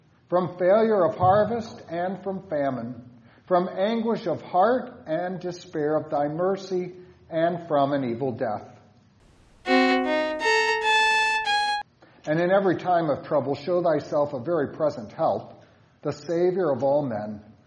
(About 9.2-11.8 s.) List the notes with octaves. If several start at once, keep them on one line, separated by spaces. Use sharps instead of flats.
C4 F#4
D#4
A4 A#5
A5
G#5